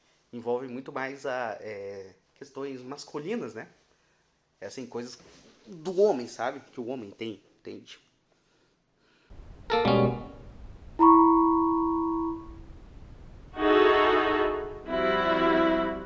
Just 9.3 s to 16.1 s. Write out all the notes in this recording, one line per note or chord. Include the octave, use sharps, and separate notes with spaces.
A#3 A4 A#4
B2 G3 G#3 A#3 C#4
E4 A#5 B5 C#6
D#4 E4 F#4 G#4 A4
F3 G3 C4 E4 F#4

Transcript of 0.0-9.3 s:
envolvem muito mais a é, questões masculinas, né? É assim, coisas do homem, sabe? Que o homem tem, entende?